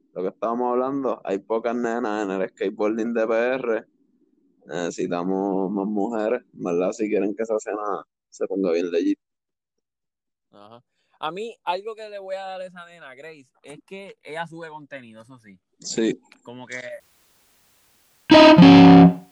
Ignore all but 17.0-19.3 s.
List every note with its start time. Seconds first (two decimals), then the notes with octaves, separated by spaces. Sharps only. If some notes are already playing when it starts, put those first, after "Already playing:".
18.31 D#4 E4 D#5
18.58 F3 C#4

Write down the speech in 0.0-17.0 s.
lo que estábamos hablando, hay pocas nenas en el skateboarding de PR. Necesitamos más mujeres, ¿verdad? Si quieren que esa escena se ponga bien legit. Ajá. A mí, algo que le voy a dar a esa nena, Grace, es que ella sube contenido, eso sí. Sí, Como que